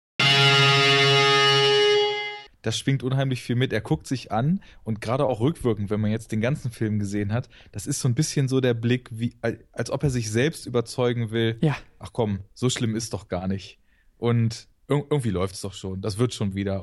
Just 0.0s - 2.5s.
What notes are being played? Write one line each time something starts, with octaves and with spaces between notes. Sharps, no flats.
G#4 F5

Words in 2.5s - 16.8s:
das schwingt unheimlich viel mit. Er guckt sich an und gerade auch rückwirkend, wenn man jetzt den ganzen Film gesehen hat, das ist so ein bisschen so der Blick, wie, als ob er sich selbst überzeugen will. Ja. Ach komm, so schlimm ist doch gar nicht. Und irgendwie läuft es doch schon, das wird schon wieder.